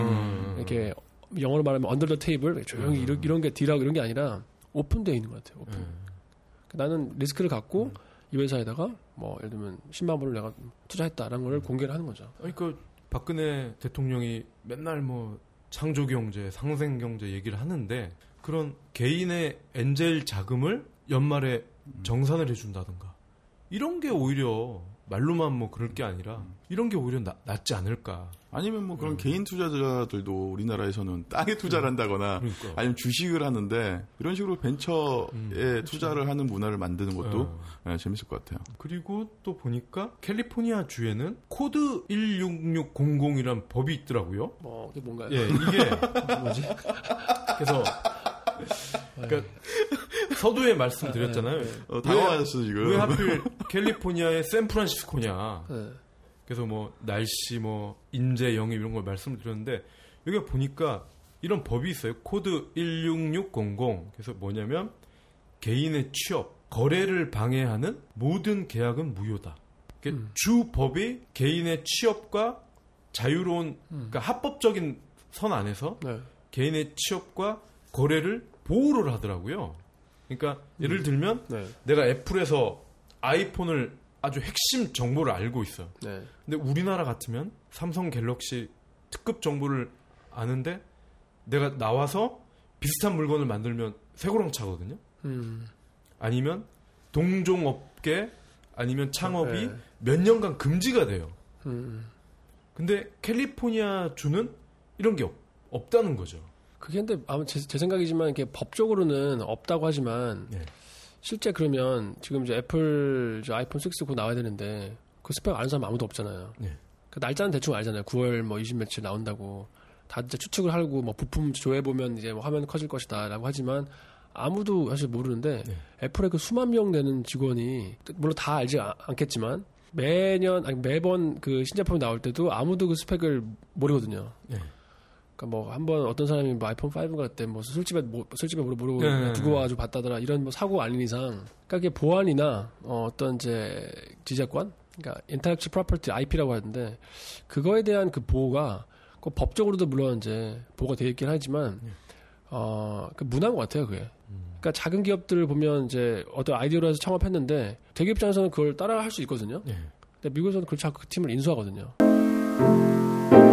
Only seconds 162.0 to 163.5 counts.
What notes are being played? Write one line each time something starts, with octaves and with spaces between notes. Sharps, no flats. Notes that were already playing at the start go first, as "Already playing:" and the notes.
Already playing: A3 C4 D#4
C3 F3 A3
A#2 A3 C4 D#4 G4